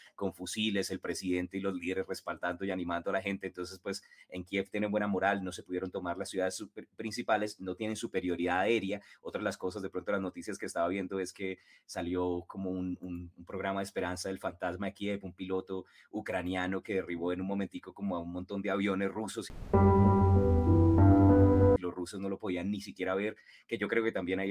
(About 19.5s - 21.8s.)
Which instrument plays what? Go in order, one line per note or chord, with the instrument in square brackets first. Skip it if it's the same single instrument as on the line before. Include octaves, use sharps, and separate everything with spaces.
[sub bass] F#2 [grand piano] G3
[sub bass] G2
[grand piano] G3
[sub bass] F#2
[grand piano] B3
[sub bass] E2
[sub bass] F#2 [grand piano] E3
[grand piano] G2
B3
B3